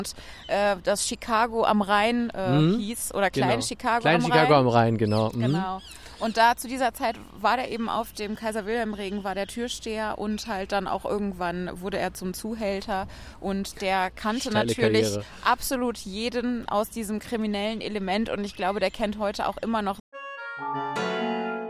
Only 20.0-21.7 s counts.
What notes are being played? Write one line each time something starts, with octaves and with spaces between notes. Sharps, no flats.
C#5
A#4
C#3 G#5 A5 D6
C#3 D5 A6
F#3 A3 C#4 F4 B4
A#3 G#5